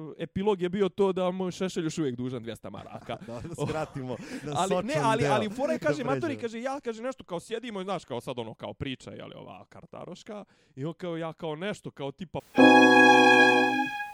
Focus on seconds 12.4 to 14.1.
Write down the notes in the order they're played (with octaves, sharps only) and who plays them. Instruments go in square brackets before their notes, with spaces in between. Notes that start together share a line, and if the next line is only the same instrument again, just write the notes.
[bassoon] B2 [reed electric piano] C4 D#4 [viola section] G#5